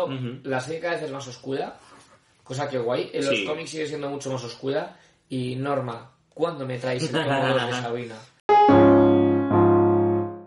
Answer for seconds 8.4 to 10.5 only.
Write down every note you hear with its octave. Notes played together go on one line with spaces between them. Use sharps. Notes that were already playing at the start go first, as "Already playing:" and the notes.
G#4
G#2 F3 C#4
G#2 F3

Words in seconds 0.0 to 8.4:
Ujú. La serie cada vez es más oscura, cosa que guay. En los Sí. cómics sigue siendo mucho más oscura. Y Norma, ¿cuándo me traes el de Sabina?